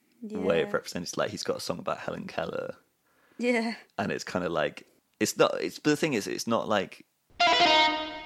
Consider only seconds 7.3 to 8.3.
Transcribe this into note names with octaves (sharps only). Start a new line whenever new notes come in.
F4
E4
B4
F4
D#4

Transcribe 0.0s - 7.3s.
way of representing. It's like he's got a song about Helen Keller Yeah, and it's kind of like it's not it's but the thing is it's not like